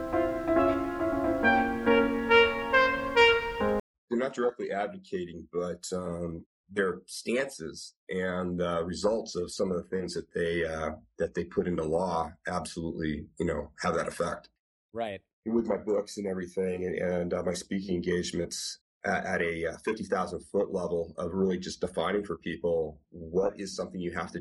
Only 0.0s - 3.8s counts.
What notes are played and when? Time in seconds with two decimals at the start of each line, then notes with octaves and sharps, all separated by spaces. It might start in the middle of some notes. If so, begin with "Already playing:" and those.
Already playing: C4 E4
0.13 C4 E4 F4
0.48 E4
0.56 C#4 F4 E5
1.00 E4
1.12 C#4
1.24 C4 E4
1.43 A#3 C#4 G5
1.86 A#3 C#4 A#4
2.30 A#4
2.73 C5
3.16 A#4
3.60 G#3 C4